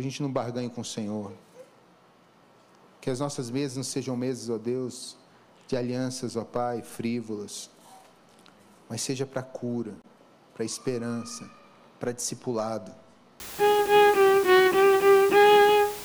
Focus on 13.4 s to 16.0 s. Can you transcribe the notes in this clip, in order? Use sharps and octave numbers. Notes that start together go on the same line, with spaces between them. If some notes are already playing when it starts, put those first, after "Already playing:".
G#4
G#4
G4
F#4
G4
G4
G#4